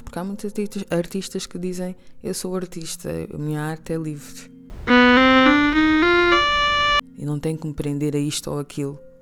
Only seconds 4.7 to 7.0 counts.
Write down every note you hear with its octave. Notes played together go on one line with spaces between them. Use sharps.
B3
C4
D4
D#4
F4
D5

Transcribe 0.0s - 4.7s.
Porque há muitos artistas que dizem: Eu sou artista, a minha arte é livre